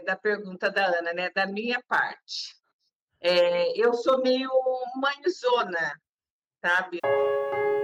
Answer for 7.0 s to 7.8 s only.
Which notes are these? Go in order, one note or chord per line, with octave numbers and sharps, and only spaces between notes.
G#4 C#5
G#4